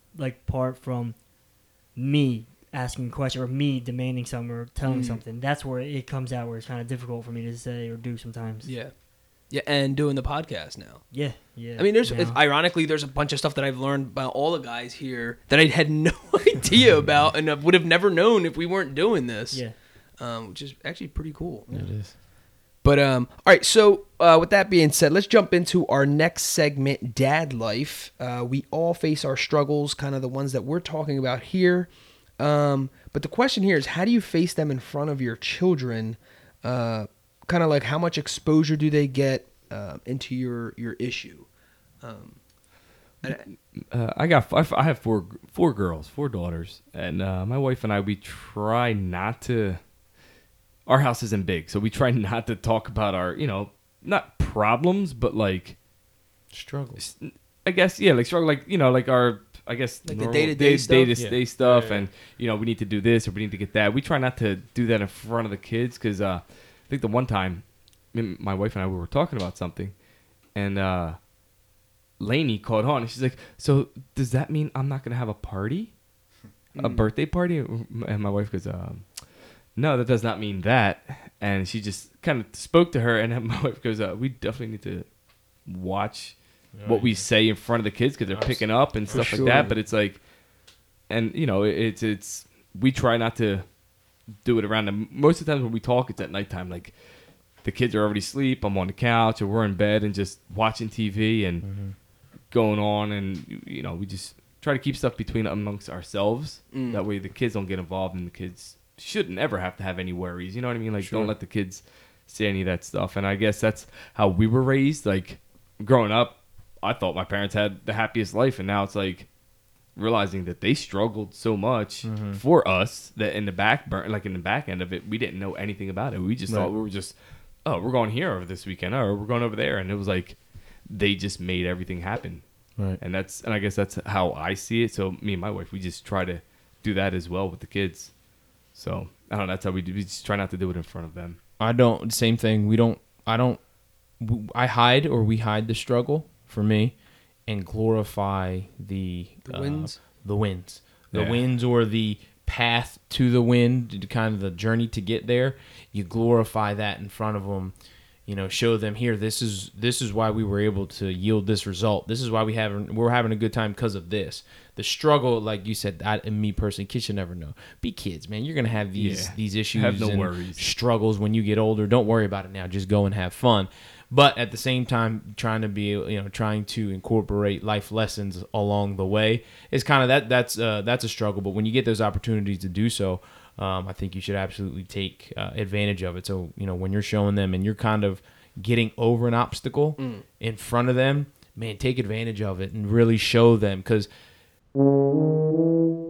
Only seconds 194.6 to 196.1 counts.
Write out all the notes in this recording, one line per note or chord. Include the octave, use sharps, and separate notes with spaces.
C#3
D#3
E3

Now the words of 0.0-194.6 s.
like part from me asking a question or me demanding something or telling Mm. something. That's where it comes out where it's kind of difficult for me to say or do sometimes. Yeah, yeah, and doing the podcast now. Yeah, yeah. I mean, there's now. it's, ironically there's a bunch of stuff that I've learned by all the guys here that I had no idea about, and I would have never known if we weren't doing this. yeah. um, which is actually pretty cool. It is. But um, all right. So uh, with that being said, let's jump into our next segment, Dad Life. Uh, we all face our struggles, kind of the ones that we're talking about here. Um, but the question here is, how do you face them in front of your children? Uh, kind of like how much exposure do they get uh, into your your issue? Um, and- Uh, I got I, I have four four girls, four daughters, and uh, my wife and I we try not to. Our house isn't big, so we try not to talk about our you know not problems, but like Struggles. I guess yeah, like struggle, like you know, like our I guess Like the day-to-day day- stuff? day-to-day Yeah. stuff, Yeah, yeah. and you know, we need to do this or we need to get that. We try not to do that in front of the kids because uh, I think the one time, me- my wife and I we were talking about something, and uh, Lainey caught on, and she's like, "So does that mean I'm not gonna have a party, a birthday party?" And my wife goes, um, "No, that does not mean that." And she just kind of spoke to her, and my wife goes, uh, "We definitely need to watch." what we say in front of the kids because they're picking up and stuff sure. like that. But it's like, and you know, it's it's we try not to do it around them. Most of the times when we talk, it's at nighttime. Like the kids are already asleep. I'm on the couch or we're in bed and just watching TV and going on, and you know, we just try to keep stuff between amongst ourselves. Mm. That way, the kids don't get involved, and the kids shouldn't ever have to have any worries. You know what I mean? Like, Sure. don't let the kids see any of that stuff. And I guess that's how we were raised. Like growing up, I thought my parents had the happiest life, and now it's like realizing that they struggled so much for us that in the back burn, like in the back end of it, we didn't know anything about it. We just thought we were just, oh, we're going here over this weekend, or we're going over there, and it was like they just made everything happen. Right. And that's and I guess that's how I see it. So me and my wife, we just try to do that as well with the kids. So I don't know. That's how we do. We just try not to do it in front of them. I don't. Same thing. We don't. I don't. I hide or we hide the struggle for me, and glorify the The uh, wins? the wins, the Yeah. wins, or the path to the win, to kind of the journey to get there. You glorify that in front of them. You know, show them here. This is this is why we were able to yield this result. This is why we have we're having a good time because of this. The struggle, like you said, I, and me personally, kids should never know. Be kids, man. You're gonna have these Yeah. these issues. Have no and worries. struggles when you get older. Don't worry about it now. Just go and have fun. But at the same time, trying to be, you know, trying to incorporate life lessons along the way is kind of that. That's uh, that's a struggle. But when you get those opportunities to do so, um, I think you should absolutely take uh, advantage of it. So you know, when you're showing them and you're kind of getting over an obstacle in front of them, man, take advantage of it and really show them because